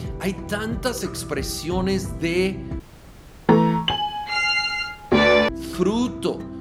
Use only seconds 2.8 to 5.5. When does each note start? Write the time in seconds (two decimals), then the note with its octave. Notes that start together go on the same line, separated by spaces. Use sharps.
3.49 E3 A3 A#5
3.88 G#5 F#7
4.31 F6 C7
5.12 D2 A4 B4 D5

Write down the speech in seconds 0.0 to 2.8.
Hay tantas expresiones de